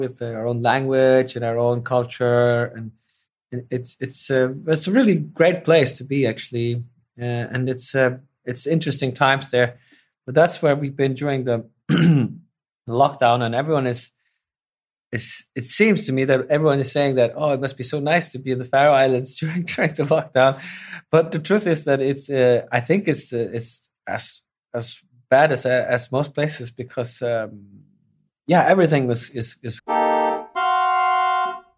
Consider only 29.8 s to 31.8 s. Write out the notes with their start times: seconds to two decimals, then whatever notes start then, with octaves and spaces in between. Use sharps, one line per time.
29.88 A#3 D#4 G4 A4
30.56 F#4 F5 C6